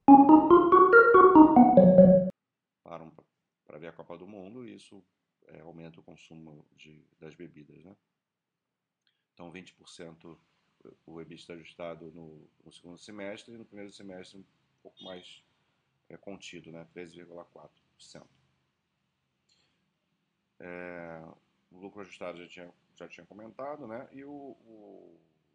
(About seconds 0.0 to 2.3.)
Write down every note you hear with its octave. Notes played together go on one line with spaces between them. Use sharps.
C#4
D#4
F4
F#4
A#4
F#4
D#4
B3
F#3
F#3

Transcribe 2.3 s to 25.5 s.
param para ver a Copa do Mundo e isso é, aumenta o consumo de, das bebidas. Né? Então, 20% o EBITDA ajustado no, no, segundo semestre e no primeiro semestre um pouco mais é, contido, né? 13,4%. É, o lucro ajustado já tinha, já tinha comentado, né? E o, o,